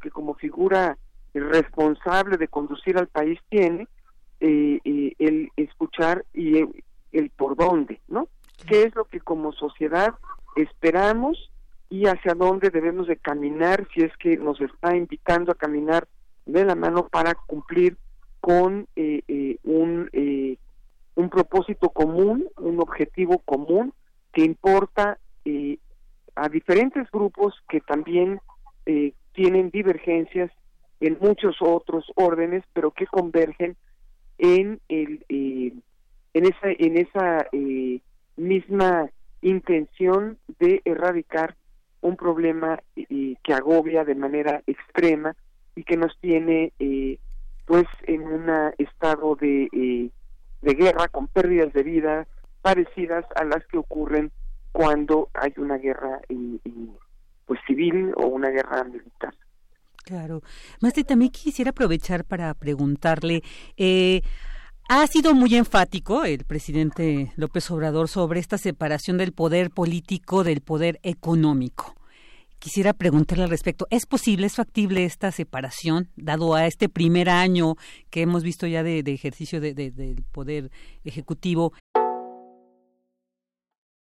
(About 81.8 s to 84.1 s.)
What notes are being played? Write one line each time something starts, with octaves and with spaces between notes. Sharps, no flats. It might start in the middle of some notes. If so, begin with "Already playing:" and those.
F#3 B3 A4